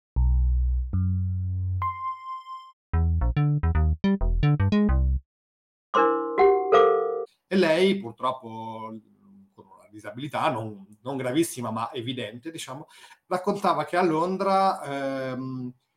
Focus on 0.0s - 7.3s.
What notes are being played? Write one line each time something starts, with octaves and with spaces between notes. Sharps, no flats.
B1
F#2
C6
E2
A#1
D3
E2
D#2
G3
E1
D3
G2
G#3
C2
D4 E4 A#4 C5 C6 D6
F#4 G4 F#5
A4 A#4 C5 F5 D6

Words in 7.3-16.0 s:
E lei purtroppo con una disabilità non, non gravissima ma evidente, diciamo, raccontava che a Londra ehm,